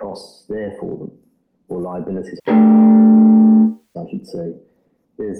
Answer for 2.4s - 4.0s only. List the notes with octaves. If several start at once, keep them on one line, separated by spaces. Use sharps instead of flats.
A3 D4 G4 G#4 A#4